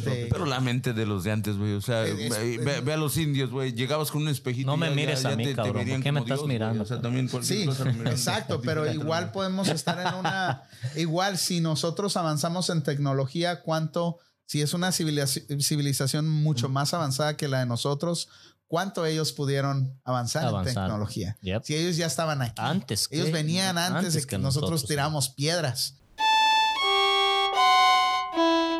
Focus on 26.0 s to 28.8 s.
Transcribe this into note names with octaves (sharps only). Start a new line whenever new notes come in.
A5
G4 C#6
F#5 C6
E4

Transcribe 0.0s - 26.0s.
este, Pero la mente de los de antes, güey. O sea, Es- es- ve, ve- a los indios, güey. Llegabas con un espejito. No me ya- mires ya- a mí, te- te cabrón. verían ¿Por qué me como estás Dios, mirando? O sea, también Sí, cosa exacto, pero igual podemos estar en una, igual si nosotros avanzamos en tecnología, cuánto, si es una civilización, civilización mucho más avanzada que la de nosotros, cuánto ellos pudieron avanzar, en tecnología. Yep. Si ellos ya estaban aquí. Antes que- Ellos venían antes, antes de que, que nosotros, nosotros, tiramos piedras.